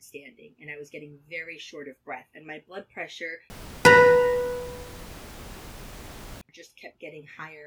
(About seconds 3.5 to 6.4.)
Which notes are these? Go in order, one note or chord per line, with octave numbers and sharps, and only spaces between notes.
B4 A#5